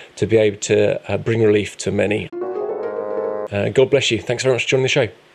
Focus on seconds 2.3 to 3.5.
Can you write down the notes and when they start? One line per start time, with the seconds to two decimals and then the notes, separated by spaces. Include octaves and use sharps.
2.32 F4
2.41 A#2 F#4
2.55 C3 G#4
2.69 G2 A4
2.78 G#2
2.83 A#4
2.96 A#4
3.10 A#4
3.17 A4
3.24 A#4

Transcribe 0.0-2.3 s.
to be able to uh, bring relief to many.